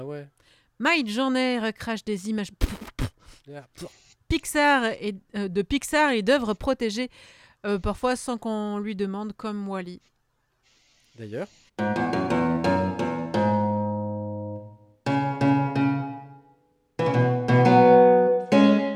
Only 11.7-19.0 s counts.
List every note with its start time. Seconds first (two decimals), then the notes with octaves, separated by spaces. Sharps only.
11.79 G#2
11.96 E2
12.13 F#2
12.30 E2
12.64 F#2
12.99 E2
13.34 G#2
15.06 C#3
15.41 C#3
15.75 C#3
16.99 E3
17.06 C#3
17.14 B2
17.48 B2 E3
17.65 F#3 B3
18.52 G#3 C#4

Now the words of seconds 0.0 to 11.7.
Ah ouais. Midjourney recrache des images. Pixar et, euh, de Pixar et d'œuvres protégées, euh, parfois sans qu'on lui demande, comme Wally. D'ailleurs,